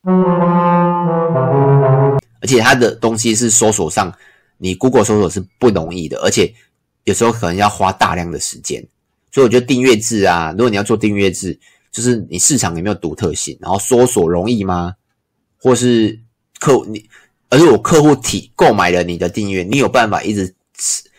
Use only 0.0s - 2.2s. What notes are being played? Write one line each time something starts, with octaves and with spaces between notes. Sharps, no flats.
F#3
F3
F3
E3
C3
C#3
C#3
C3
C#3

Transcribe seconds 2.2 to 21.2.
而且他的东西是搜索上 你 Google 搜索是不容易的，而且 有时候可能要花大量的时间。所以我觉得订阅制啊，如果你要做订阅制，就是你市场有没有独特性，然后搜索容易吗？或是客户你，而且我客户体购买了你的订阅，你有办法一直持